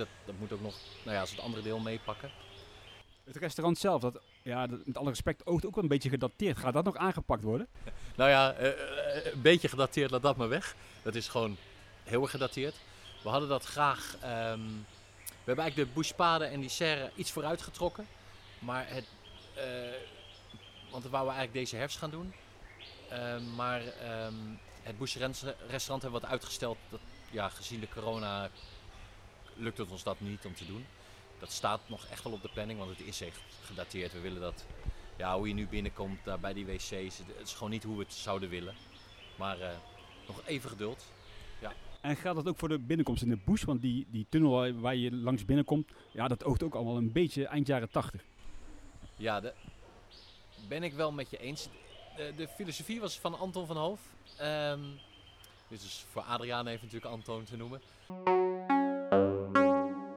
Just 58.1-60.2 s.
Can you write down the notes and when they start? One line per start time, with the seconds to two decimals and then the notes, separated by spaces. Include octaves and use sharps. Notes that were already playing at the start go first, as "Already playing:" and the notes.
Already playing: F#3
58.27 F#3
58.70 C#4
59.12 G2
59.55 C#4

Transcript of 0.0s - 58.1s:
Dat, dat moet ook nog, nou ja, als het andere deel meepakken. Het restaurant zelf, dat, ja, dat, met alle respect, oogt ook wel een beetje gedateerd. Gaat dat nog aangepakt worden? Nou ja, eh, een beetje gedateerd, laat dat maar weg. Dat is gewoon heel erg gedateerd. We hadden dat graag. ehm, we hebben eigenlijk de Bushpade en die serre iets vooruit getrokken. Maar het. Want dat wouden we eigenlijk deze herfst gaan doen. Ehm, maar ehm, het Bush restaurant hebben we wat uitgesteld. Dat, ja, gezien de corona lukt het ons dat niet om te doen. Dat staat nog echt wel op de planning, want het is echt gedateerd. We willen dat ja, hoe je nu binnenkomt daar bij die wc's. Het het is gewoon niet hoe we het zouden willen. Maar eh, nog even geduld. En geldt dat ook voor de binnenkomst in de Bush? Want die, die tunnel waar- waar je langs binnenkomt, ja, dat oogt ook allemaal een beetje eind jaren 80. Ja, de, ben ik wel met je eens. De, de filosofie was van Anton van Hoof. Ehm dit is voor Adriaan even natuurlijk Anton te noemen.